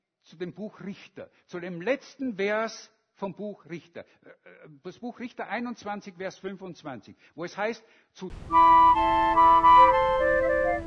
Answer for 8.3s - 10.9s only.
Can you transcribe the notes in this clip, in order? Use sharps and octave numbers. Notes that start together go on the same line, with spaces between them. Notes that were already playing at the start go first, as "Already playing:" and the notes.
E4 B5 D6
E4 A5 C6
A4 B5 D6
B5 D6
C5
B5
A5 C6
E4 D5
E5
D5
E4 F5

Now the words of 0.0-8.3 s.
zu dem Buch Richter, zu dem letzten Vers vom Buch Richter. Äh, äh, das Buch Richter 21, Vers 25, wo es heißt, zu